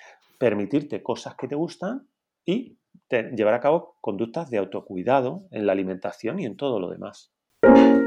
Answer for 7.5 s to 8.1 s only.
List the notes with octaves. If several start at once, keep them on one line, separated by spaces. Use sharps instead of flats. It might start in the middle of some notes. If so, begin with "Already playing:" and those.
A#3 C#4 E4 G4 A#4 C5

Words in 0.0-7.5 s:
permitirte cosas que te gustan y llevar a cabo conductas de autocuidado en la alimentación y en todo lo demás.